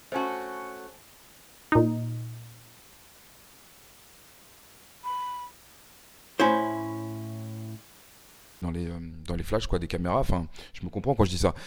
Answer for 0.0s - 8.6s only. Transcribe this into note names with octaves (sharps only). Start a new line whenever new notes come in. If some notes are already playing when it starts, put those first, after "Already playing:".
A3 C#4 F#4 C5 G#5 A5
A#2 D#4
B5
A2 C#4 E4 C5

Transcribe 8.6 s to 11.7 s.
dans les euh, dans les flashs quoi des caméras. Enfin, je me comprends quand je dis ça.